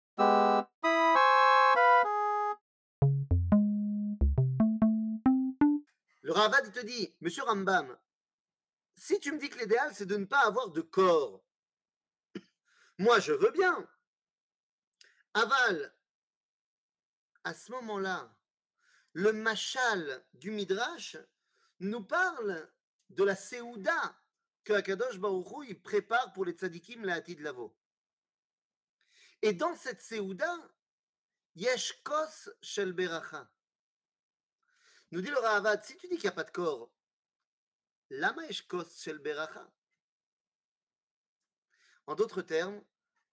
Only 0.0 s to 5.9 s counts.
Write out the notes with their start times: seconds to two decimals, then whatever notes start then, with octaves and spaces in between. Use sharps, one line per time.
0.19 G#3 B3 G4 E6
0.84 E4 B5 D#6
1.15 C5 G#5 C#6 E6
1.76 B4 F5 B5
2.04 G#4
3.02 C#3
3.31 F2
3.52 G#3
4.21 C#2
4.38 C3
4.60 A3
4.82 A3
5.26 C4
5.61 D4